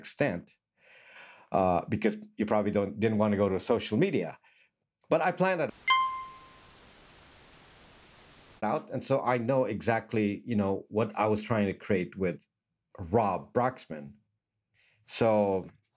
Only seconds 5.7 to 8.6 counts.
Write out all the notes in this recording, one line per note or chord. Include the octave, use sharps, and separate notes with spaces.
C6 C7